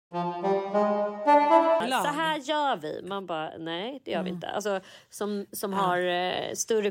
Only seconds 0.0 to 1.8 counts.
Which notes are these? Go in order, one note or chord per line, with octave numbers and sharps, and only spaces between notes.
F3
G3
G#3
D4
E4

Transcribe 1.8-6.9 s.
överlag. så här gör vi. Man bara, nej det gör Mm. vi inte. Alltså, som som har eh, större